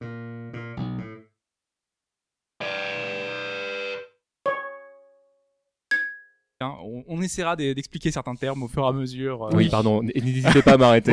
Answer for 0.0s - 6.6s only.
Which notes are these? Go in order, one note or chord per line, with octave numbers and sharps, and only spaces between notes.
A#2
A#2
B1
A2
B4 D5
C#5
G#6